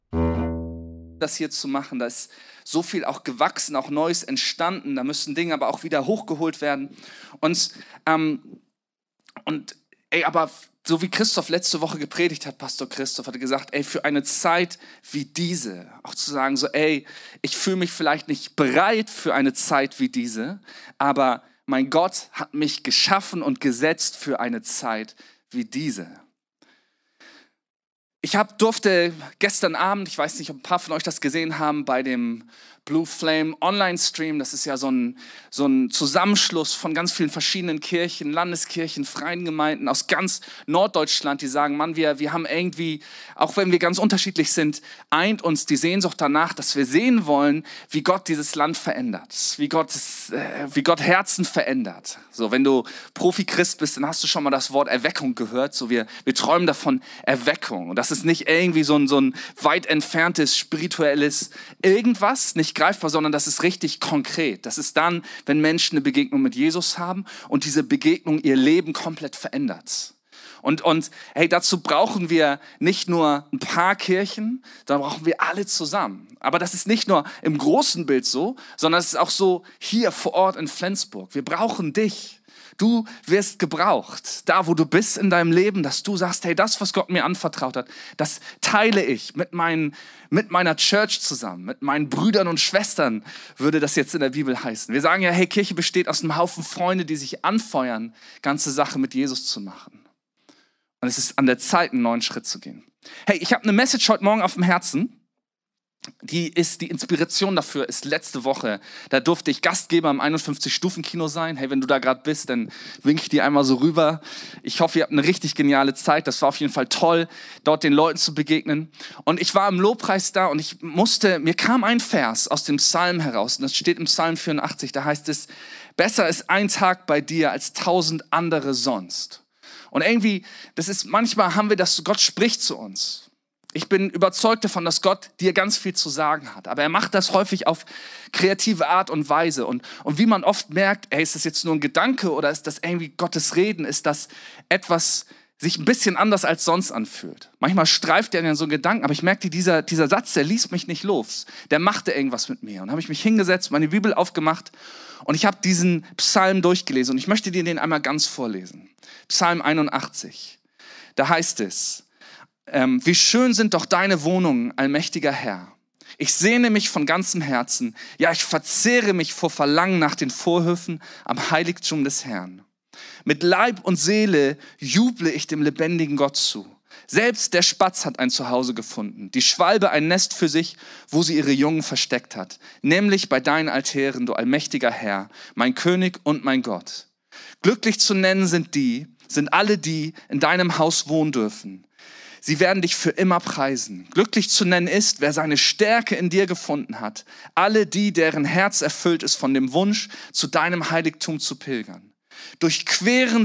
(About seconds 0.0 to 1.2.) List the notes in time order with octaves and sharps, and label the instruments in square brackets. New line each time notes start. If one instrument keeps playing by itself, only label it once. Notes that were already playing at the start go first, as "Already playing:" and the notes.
[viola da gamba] E2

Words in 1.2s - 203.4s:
das hier zu machen. Da ist so viel auch gewachsen, auch Neues entstanden. Da müssen Dinge aber auch wieder hochgeholt werden. Und, ähm, und ey, aber so wie Christoph letzte Woche gepredigt hat, Pastor Christoph, hat gesagt, ey, für eine Zeit wie diese, auch zu sagen, so, ey, ich fühle mich vielleicht nicht bereit für eine Zeit wie diese, aber mein Gott hat mich geschaffen und gesetzt für eine Zeit wie diese. Ich hab, durfte gestern Abend, ich weiß nicht, ob ein paar von euch das gesehen haben, bei dem Blue Flame Online Stream. Das ist ja so ein, so ein Zusammenschluss von ganz vielen verschiedenen Kirchen, Landeskirchen, freien Gemeinden aus ganz Norddeutschland, die sagen, Mann, wir, wir haben irgendwie, auch wenn wir ganz unterschiedlich sind, eint uns die Sehnsucht danach, dass wir sehen wollen, wie Gott dieses Land verändert, wie Gott, äh, wie Gott Herzen verändert. So, wenn du Profi-Christ bist, dann hast du schon mal das Wort Erweckung gehört. So, wir, wir träumen davon Erweckung. Und das ist nicht irgendwie so ein, so ein weit entferntes spirituelles irgendwas, nicht greifbar, sondern das ist richtig konkret. Das ist dann, wenn Menschen eine Begegnung mit Jesus haben und diese Begegnung ihr Leben komplett verändert. Und, und hey, dazu brauchen wir nicht nur ein paar Kirchen, sondern brauchen wir alle zusammen. Aber das ist nicht nur im großen Bild so, sondern es ist auch so hier vor Ort in Flensburg. Wir brauchen dich. Du wirst gebraucht, da wo du bist in deinem Leben, dass du sagst, hey, das, was Gott mir anvertraut hat, das teile ich mit, meinen, mit meiner Church zusammen, mit meinen Brüdern und Schwestern, würde das jetzt in der Bibel heißen. Wir sagen ja, hey, Kirche besteht aus einem Haufen Freunde, die sich anfeuern, ganze Sache mit Jesus zu machen. Und es ist an der Zeit, einen neuen Schritt zu gehen. Hey, ich habe eine Message heute Morgen auf dem Herzen die ist die Inspiration dafür ist letzte Woche. Da durfte ich Gastgeber im 51-Stufen-Kino sein. Hey, wenn du da gerade bist, dann wink ich dir einmal so rüber. Ich hoffe, ihr habt eine richtig geniale Zeit. Das war auf jeden Fall toll, dort den Leuten zu begegnen. Und ich war im Lobpreis da und ich musste, mir kam ein Vers aus dem Psalm heraus. Und das steht im Psalm 84. Da heißt es, besser ist ein Tag bei dir als tausend andere sonst. Und irgendwie, das ist, manchmal haben wir das, Gott spricht zu uns. Ich bin überzeugt davon, dass Gott dir ganz viel zu sagen hat. Aber er macht das häufig auf kreative Art und Weise. Und, und wie man oft merkt, ey, ist das jetzt nur ein Gedanke oder ist das irgendwie Gottes Reden? Ist das etwas sich ein bisschen anders als sonst anfühlt? Manchmal streift er in so einen Gedanken, aber ich merkte, dieser, dieser Satz, der ließ mich nicht los. Der machte irgendwas mit mir. Und habe ich mich hingesetzt, meine Bibel aufgemacht und ich habe diesen Psalm durchgelesen. Und ich möchte dir den einmal ganz vorlesen. Psalm 81. Da heißt es, ähm, wie schön sind doch deine Wohnungen, allmächtiger Herr. Ich sehne mich von ganzem Herzen, ja, ich verzehre mich vor Verlangen nach den Vorhöfen am Heiligtum des Herrn. Mit Leib und Seele juble ich dem lebendigen Gott zu. Selbst der Spatz hat ein Zuhause gefunden, die Schwalbe ein Nest für sich, wo sie ihre Jungen versteckt hat, nämlich bei deinen Altären, du allmächtiger Herr, mein König und mein Gott. Glücklich zu nennen sind die, sind alle die in deinem Haus wohnen dürfen. Sie werden dich für immer preisen. Glücklich zu nennen ist, wer seine Stärke in dir gefunden hat. Alle die, deren Herz erfüllt ist von dem Wunsch, zu deinem Heiligtum zu pilgern. Durchqueren